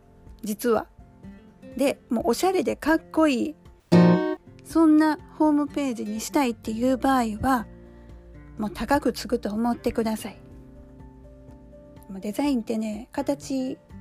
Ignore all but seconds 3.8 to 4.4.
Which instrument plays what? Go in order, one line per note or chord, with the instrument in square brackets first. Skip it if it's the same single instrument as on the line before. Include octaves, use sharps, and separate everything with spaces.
[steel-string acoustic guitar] A#2 F3 D#4 F#4